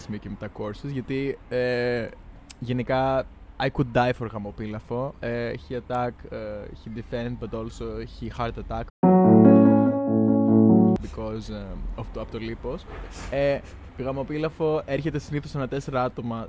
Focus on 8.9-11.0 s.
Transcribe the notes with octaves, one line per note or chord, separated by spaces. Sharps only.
F#3
A2
C#4
C#4
C#4
A2
C#4
A2
F#3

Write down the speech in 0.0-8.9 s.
σημείο και μετά courses, γιατί ε, γενικά I could die for χαμοπίλαφο. Ε, he attack, ε, he defend, but also he heart attack